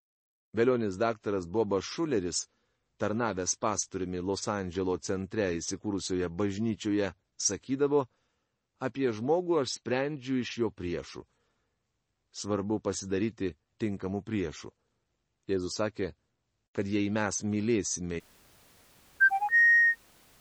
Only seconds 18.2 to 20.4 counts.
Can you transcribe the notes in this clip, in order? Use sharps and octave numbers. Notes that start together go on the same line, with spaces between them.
G6
G5
G#5
A#6